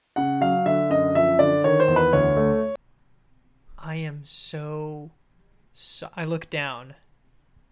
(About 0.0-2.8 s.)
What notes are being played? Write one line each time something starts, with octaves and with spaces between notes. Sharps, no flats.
C#3 F#5
F#3 F5
D3 E5
F#2 D#5
F3 E5
D3 D5
D#3 C#5
C5
E2
B4
D2 C#5
A3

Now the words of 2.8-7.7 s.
I am so, so. I look down.